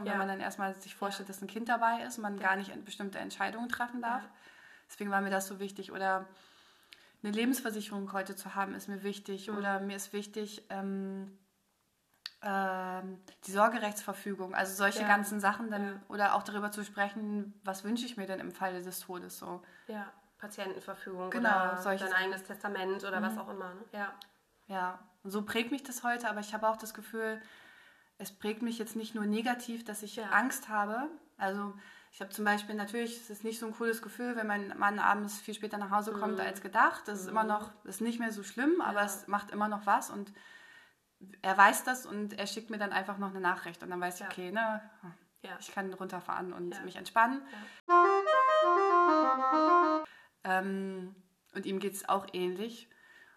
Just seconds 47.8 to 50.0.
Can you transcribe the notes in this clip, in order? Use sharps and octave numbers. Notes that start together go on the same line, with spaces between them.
F4
G4
D#5
C5
D#5
F4
G4
F4
D#4
C4
C4
D#4
F4
D#4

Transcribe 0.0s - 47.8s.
Und ja. wenn man dann erstmal sich vorstellt, ja. dass ein Kind dabei ist und man ja. gar nicht bestimmte Entscheidungen treffen darf, deswegen war mir das so wichtig. Oder eine Lebensversicherung heute zu haben, ist mir wichtig. Mhm. Oder mir ist wichtig, ähm, ähm, die Sorgerechtsverfügung, also solche ja. ganzen Sachen dann ja. oder auch darüber zu sprechen, was wünsche ich mir denn im Falle des Todes so. Ja, Patientenverfügung genau, oder dein eigenes Testament oder mhm. was auch immer. Ne? Ja. Ja, und so prägt mich das heute, aber ich habe auch das Gefühl, es prägt mich jetzt nicht nur negativ, dass ich ja. Angst habe. Also ich habe zum Beispiel natürlich, es ist nicht so ein cooles Gefühl, wenn mein Mann abends viel später nach Hause kommt mhm. als gedacht. Das ist immer mhm. noch, das ist nicht mehr so schlimm, aber es macht immer noch was und er weiß das und er schickt mir dann einfach noch eine Nachricht und dann weiß ich, okay, ne, ja. ich kann runterfahren und ja. mich entspannen.